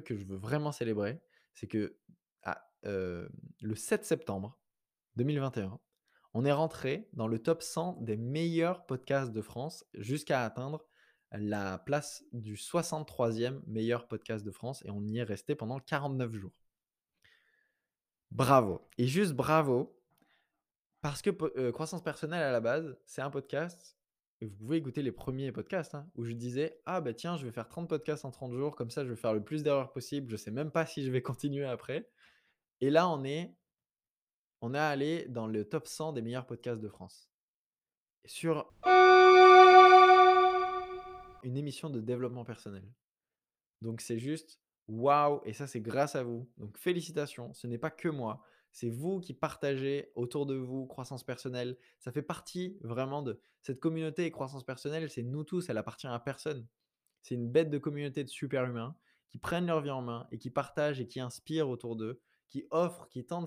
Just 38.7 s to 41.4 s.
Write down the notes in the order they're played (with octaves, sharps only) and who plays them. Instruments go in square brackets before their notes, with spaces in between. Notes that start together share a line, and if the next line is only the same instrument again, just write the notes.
[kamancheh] F#4 D6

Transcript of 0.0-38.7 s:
que je veux vraiment célébrer, c'est que ah, le 7 septembre 2021, on est rentré dans le top 100 des meilleurs podcasts de France jusqu'à atteindre la place du 63e meilleur podcast de France et on y est resté pendant 49 jours. Bravo. Et juste bravo parce que Croissance personnelle à la base, c'est un podcast vous pouvez écouter les premiers podcasts hein, où je disais Ah, bah tiens, je vais faire 30 podcasts en 30 jours, comme ça je vais faire le plus d'erreurs possible. Je sais même pas si je vais continuer après. Et là, on est, on est allé dans le top 100 des meilleurs podcasts de France sur